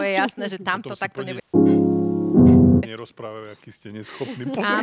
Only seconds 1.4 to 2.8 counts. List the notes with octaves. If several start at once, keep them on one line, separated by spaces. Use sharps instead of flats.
G#2 F3 G#3 C#4
F#1 E2 B2 G3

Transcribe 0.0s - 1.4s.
je jasné, že tam to takto nebude.